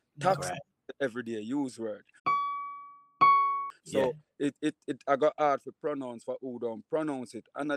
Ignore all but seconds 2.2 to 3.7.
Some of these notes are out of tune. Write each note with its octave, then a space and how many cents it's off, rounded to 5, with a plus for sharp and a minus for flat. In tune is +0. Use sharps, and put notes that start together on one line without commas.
C#6 +45
C#6 +10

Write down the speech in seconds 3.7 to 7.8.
So Yeah. it, it it I got hard for pronounce for who don't pronounce it on a